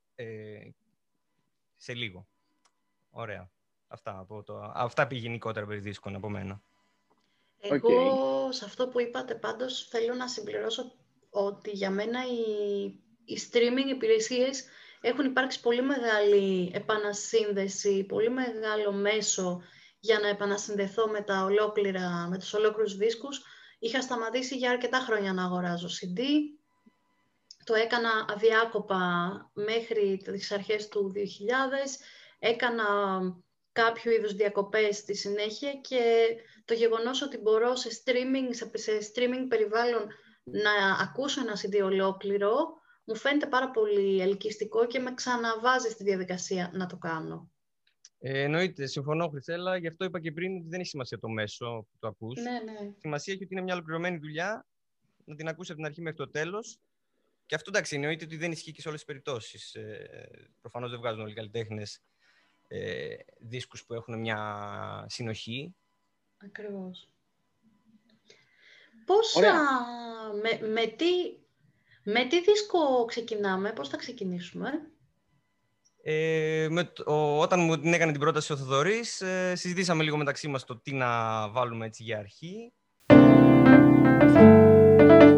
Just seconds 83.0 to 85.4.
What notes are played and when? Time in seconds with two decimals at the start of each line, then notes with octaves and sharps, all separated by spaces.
83.10 D2 C3 E3 A#3 D4
83.66 C4
83.73 D4
84.05 C4
84.21 D4
84.35 G2 D3 A3 E4
84.99 D4
85.09 E4
85.21 D4